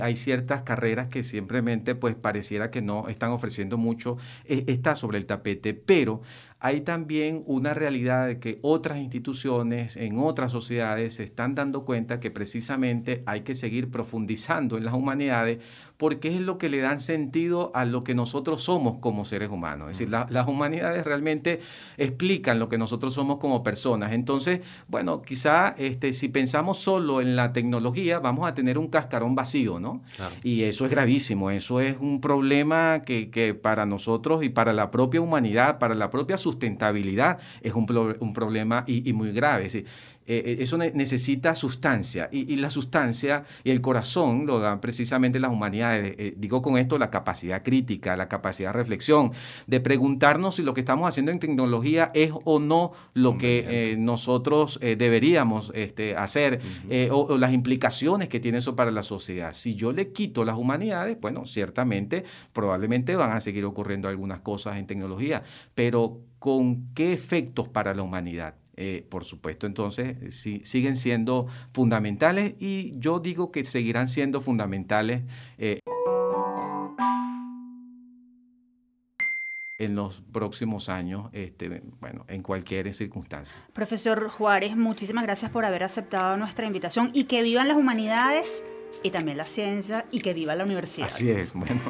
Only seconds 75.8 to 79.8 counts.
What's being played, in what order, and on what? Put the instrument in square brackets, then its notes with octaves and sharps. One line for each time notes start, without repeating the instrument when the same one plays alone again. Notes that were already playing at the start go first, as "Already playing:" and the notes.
[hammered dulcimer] B4 A#5
F#3
G3 D4
D3 B5 C6
[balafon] B3 B5 D6
[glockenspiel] C7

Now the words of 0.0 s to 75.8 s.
hay ciertas carreras que simplemente pues pareciera que no están ofreciendo mucho, está sobre el tapete, pero hay también una realidad de que otras instituciones en otras sociedades se están dando cuenta que precisamente hay que seguir profundizando en las humanidades porque es lo que le dan sentido a lo que nosotros somos como seres humanos. Es decir, las humanidades realmente explican lo que nosotros somos como personas. Entonces, bueno, quizá este, si pensamos solo en la tecnología, vamos a tener un cascarón vacío, ¿no? Y eso es gravísimo, eso es un problema que, que, para nosotros y para la propia humanidad, para la propia sustentabilidad, es un, un problema y, y muy grave. Es decir, eh, eh, eso necesita sustancia y, la sustancia y el corazón lo dan precisamente las humanidades. Eh, digo con esto la capacidad crítica, la capacidad de reflexión, de preguntarnos si lo que estamos haciendo en tecnología es o no lo que nosotros deberíamos este, hacer o, las implicaciones que tiene eso para la sociedad. Si yo le quito las humanidades, bueno, ciertamente, probablemente van a seguir ocurriendo algunas cosas en tecnología, pero ¿con qué efectos para la humanidad? Eh, por supuesto, entonces sí, siguen siendo fundamentales y yo digo que seguirán siendo fundamentales eh,